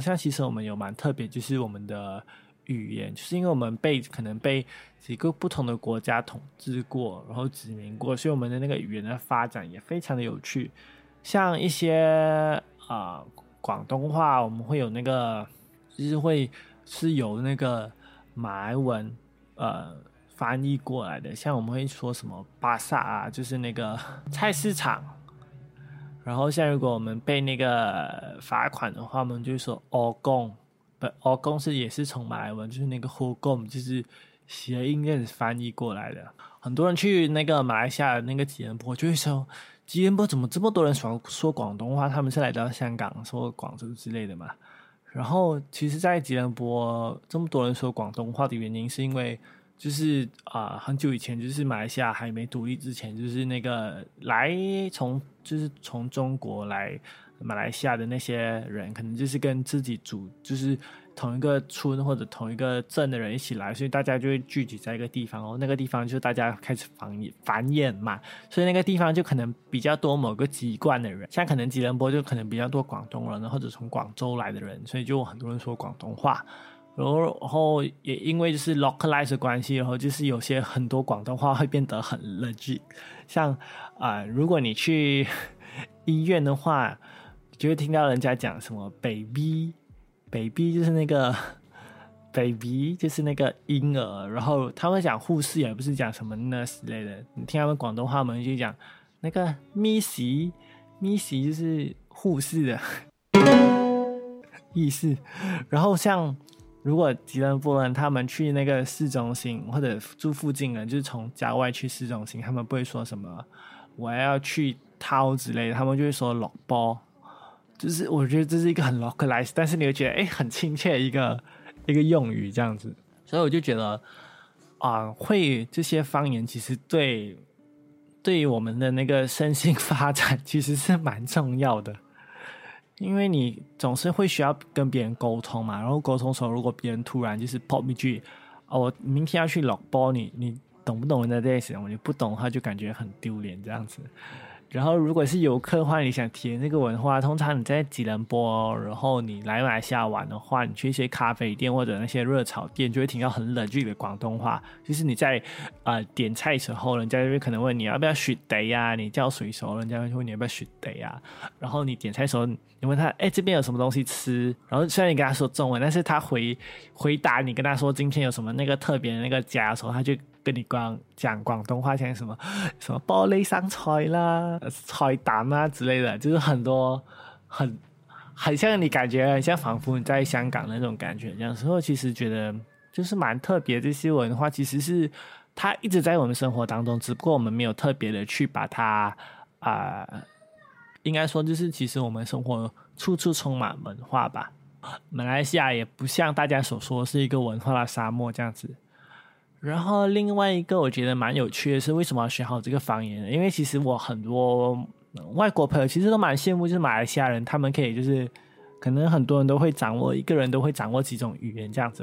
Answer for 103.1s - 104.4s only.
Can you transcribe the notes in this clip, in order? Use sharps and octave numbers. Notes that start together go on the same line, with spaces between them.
G3
C#3
C#4
B3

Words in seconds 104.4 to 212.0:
意思。然后像如果吉隆坡人他们去那个市中心或者住附近人，就是从郊外去市中心，他们不会说什么我要去掏之类的，他们就会说落包。就是我觉得这是一个很 localized，但是你会觉得哎很亲切一个 一个用语这样子，所以我就觉得啊会这些方言其实对对于我们的那个身心发展其实是蛮重要的，因为你总是会需要跟别人沟通嘛，然后沟通时候如果别人突然就是 pop 一句 哦我明天要去 lock 包你你懂不懂人家这些什么？你不懂的话就感觉很丢脸这样子。然后，如果是游客的话，你想体验这个文化，通常你在吉隆坡，然后你来马来西亚玩的话，你去一些咖啡店或者那些热炒店，就会听到很冷峻的广东话。就是你在啊点菜时候，人家就会可能问你要不要雪得呀，你叫水熟，人家会问你要不要雪得呀。然后你点菜时候，你问他，哎，这边有什么东西吃？然后虽然你跟他说中文，但是他回回答你跟他说今天有什么那个特别的那个家的时候，他就。跟你讲讲广东话，像什么什么玻璃生菜啦、菜蛋啊之类的，就是很多很很像你感觉很像仿佛你在香港那种感觉。有时候其实觉得就是蛮特别，这些文化其实是它一直在我们生活当中，只不过我们没有特别的去把它啊，应该说就是其实我们生活处处充满文化吧。马来西亚也不像大家所说是一个文化的沙漠这样子。然后另外一个我觉得蛮有趣的是，为什么要学好这个方言？因为其实我很多外国朋友其实都蛮羡慕，就是马来西亚人，他们可以就是可能很多人都会掌握一个人都会掌握几种语言这样子。